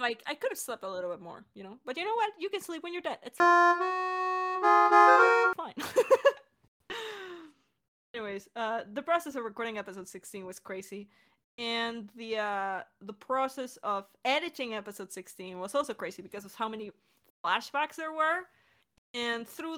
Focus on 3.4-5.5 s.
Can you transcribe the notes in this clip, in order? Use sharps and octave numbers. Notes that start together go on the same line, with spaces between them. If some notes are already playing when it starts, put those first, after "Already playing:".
Already playing: F4
F#4
F4 G#4
F4 G#4
C5
F#4 A#4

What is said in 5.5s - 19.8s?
fine. Anyways, uh, the process of recording episode 16 was crazy, and the uh, the process of editing episode 16 was also crazy because of how many flashbacks there were and through